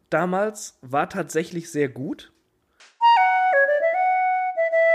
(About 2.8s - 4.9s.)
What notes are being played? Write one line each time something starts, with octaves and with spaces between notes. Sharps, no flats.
A#5
F#5
C#5
D5
E5
F#5
E5
E5